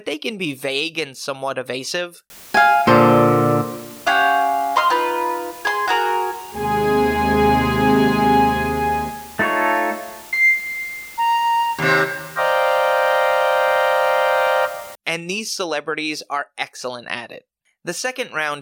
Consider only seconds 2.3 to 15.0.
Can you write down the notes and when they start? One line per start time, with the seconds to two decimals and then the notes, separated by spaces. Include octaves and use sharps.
2.54 F5 G#5
2.87 A#2 D3 C5 A5
4.07 C#4 G4 F5 F#5
4.76 D#5 C6 D#6 F6
4.90 D#4 F4 B4
5.65 G#4 C6
5.88 F#4 G#4 A#4
6.53 D#2 C3 G#3 G#4 G#5
9.39 A3 D#4 F4 A4 C#5
10.33 C7
11.18 A#5
11.78 D#2 C3
12.37 C5 D5 D#5 F5 G5 A#5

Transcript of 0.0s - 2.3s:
they can be vague and somewhat evasive,